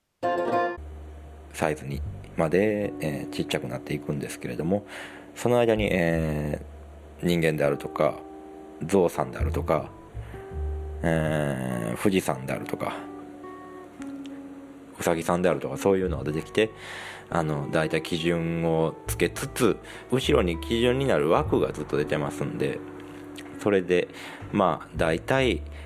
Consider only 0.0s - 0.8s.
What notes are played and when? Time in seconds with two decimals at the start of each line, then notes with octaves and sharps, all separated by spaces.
0.23 F2 F3 F4
0.37 F3 F4
0.45 D#3 A#3 G4
0.52 F3 F4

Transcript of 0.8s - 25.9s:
サイズにまで、えーちっちゃくなっていくんですけれどもその間に、えー人間であるとかゾウさんであるとか、えー富士山であるとかうさぎさんであるとかそういうのが出てきてあの大体基準をつけつつ後ろに基準になる枠がずっと出てますんでそれでまあ大体